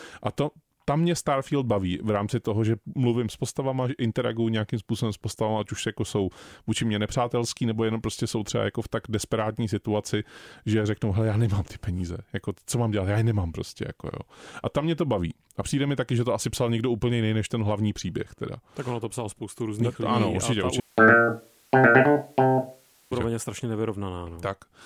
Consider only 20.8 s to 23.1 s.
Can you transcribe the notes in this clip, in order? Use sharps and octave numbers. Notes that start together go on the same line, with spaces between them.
A2
A#2
C3
A#2
C3
D3
C3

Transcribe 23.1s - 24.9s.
úroveň je strašně nevyrovnaná. No. Tak,